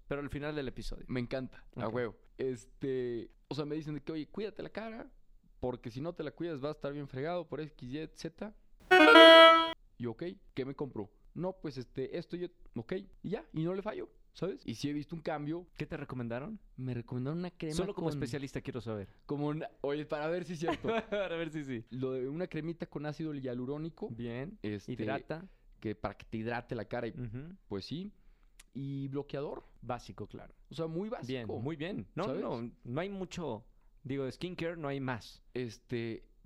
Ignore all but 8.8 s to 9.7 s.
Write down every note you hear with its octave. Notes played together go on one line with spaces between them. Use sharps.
F#4
D#4
A#4
E4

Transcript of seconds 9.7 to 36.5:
Y ok, ¿qué me compró? No, pues este, esto yo, ok, y ya, y no le fallo, ¿sabes? Y si he visto un cambio, ¿Qué te recomendaron? me recomendaron una crema Solo como con- especialista quiero saber. Como una, oye, para ver si es cierto. Para ver si sí. Lo de una cremita con ácido hialurónico, Bien. Este, Hidrata. que para que te hidrate la cara, y, pues sí. Y bloqueador, Básico, claro. o sea, muy Bien, básico. muy bien. No, ¿sabes? no, no hay mucho. Digo, de skincare no hay más. Este,